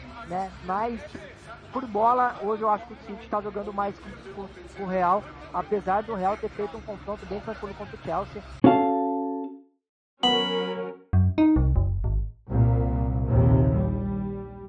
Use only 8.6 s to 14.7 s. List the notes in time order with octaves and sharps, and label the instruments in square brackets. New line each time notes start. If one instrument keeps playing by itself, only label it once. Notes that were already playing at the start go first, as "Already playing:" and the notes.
[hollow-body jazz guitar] C#4 F#4 A4 F5 A5
[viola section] F#3 C#4 A#4 [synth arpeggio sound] B3 [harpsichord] B5
[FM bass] F#2
D#4
C2
F#1
G#1
[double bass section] C2 A#2
A#1 D#2 C3
G3